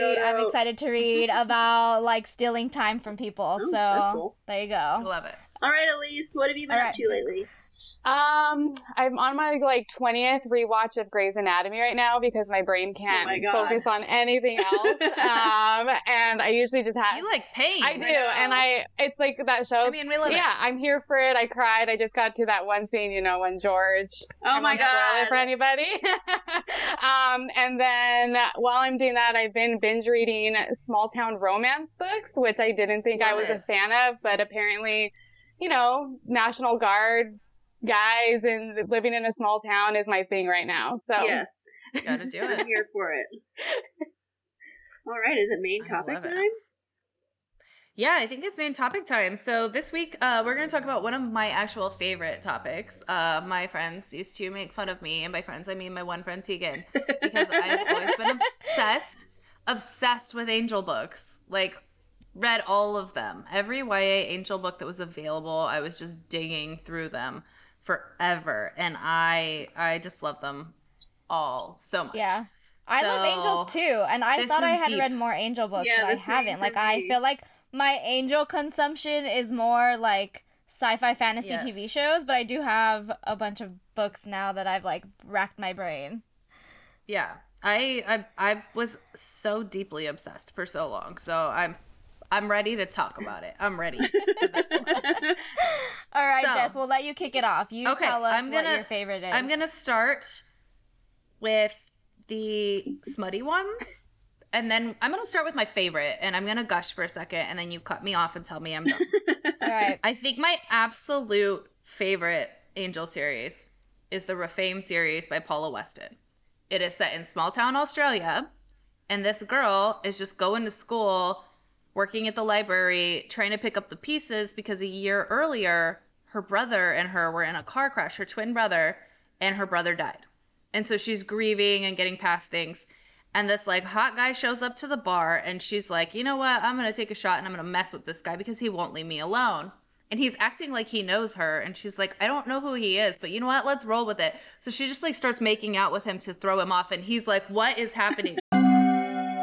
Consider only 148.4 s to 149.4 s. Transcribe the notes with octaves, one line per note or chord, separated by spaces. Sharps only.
G3 C4 F#5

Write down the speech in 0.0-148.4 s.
Shout I'm out. excited to read about like stealing time from people. so that's cool. there you go. I love it. All right, Elise, what have you been All up to lately? Um, I'm on my like 20th rewatch of Grey's Anatomy right now because my brain can't Oh my focus on anything else. um, and I usually just have You like pain. I do, know. and I it's like that show. I mean, we love it. yeah, I'm here for it. I cried. I just got to that one scene, you know, when George. Oh I my won't for anybody. um, and then while I'm doing that, I've been binge reading small town romance books, which I didn't think I was it. a fan of, but apparently, you know, National Guard guys and living in a small town is my thing right now. So Yes, Gotta do it. I'm it. here for it. All right, is it main topic love it. time? Yeah, I think it's main topic time. So this week, uh, we're going to talk about one of my actual favorite topics. Uh, my friends used to make fun of me, and by friends I mean my one friend Tegan, because I've always been obsessed, obsessed with angel books. Like, read all of them. Every YA angel book that was available, I was just digging through them forever, and I, I just love them all so much. Yeah. I love angels too, and I thought I had deep. read more angel books, Yeah, but I haven't. for Like I feel like my angel consumption is more like sci-fi fantasy Yes. TV shows, but I do have a bunch of books now that I've like racked my brain. Yeah, I, I I was so deeply obsessed for so long. So I'm I'm ready to talk about it. I'm ready for this one. All right, So- Jess, we'll let you kick it off. You Okay, tell us I'm gonna- what your favorite is. I'm gonna start with the smutty ones, and then I'm gonna start with my favorite, and I'm gonna gush for a second, and then you cut me off and tell me I'm done. All right. I think my absolute favorite Angel series is the Rephaim series by Paula Weston. It is set in small town Australia, and this girl is just going to school, working at the library, trying to pick up the pieces because a year earlier, her brother and her were in a car crash, her twin brother, and her brother died. And so she's grieving and getting past things. And this like hot guy shows up to the bar and she's like, you know what? I'm gonna take a shot and I'm gonna mess with this guy because he won't leave me alone. And he's acting like he knows her, and she's like, I don't know who he is, but you know what? Let's roll with it. So she just like starts making out with him to throw him off, and he's like, What is happening?